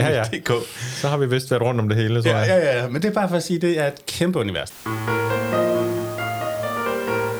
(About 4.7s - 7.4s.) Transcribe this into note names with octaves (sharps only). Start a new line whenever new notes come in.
A2
A2 A#4
A#3 C5
F3 D#5
A2
A2
A2 F5
A2 D#5
A#3 D5
A#4
G3 C5
A2 A#4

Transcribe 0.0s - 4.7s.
Ja, ja. Så har vi vist været rundt om det hele, tror Ja, jeg. ja, ja, men det er bare for at sige, at det er et kæmpe univers,